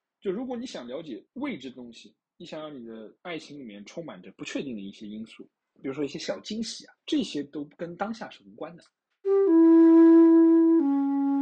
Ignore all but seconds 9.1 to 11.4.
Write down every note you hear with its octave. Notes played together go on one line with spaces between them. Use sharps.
G4
E4
C#4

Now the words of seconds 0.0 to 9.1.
就如果你想了解未知的东西，你想要你的爱情里面充满着不确定的一些因素，比如说一些小惊喜啊，这些都跟当下是无关的，